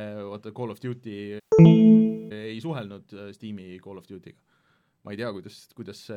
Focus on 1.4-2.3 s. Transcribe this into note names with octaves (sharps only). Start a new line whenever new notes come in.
A4
E3
A3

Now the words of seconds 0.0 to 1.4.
vaata Call of Duty